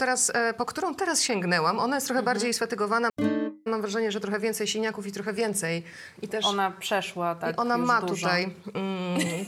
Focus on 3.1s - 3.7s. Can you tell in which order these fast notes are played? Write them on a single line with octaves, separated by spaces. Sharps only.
D4 A3 D#4